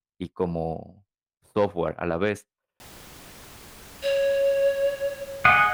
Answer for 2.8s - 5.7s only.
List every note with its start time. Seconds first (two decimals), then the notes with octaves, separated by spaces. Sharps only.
4.03 C#5
5.45 G#4 D#5 F#5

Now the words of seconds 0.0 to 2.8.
y como software a la vez,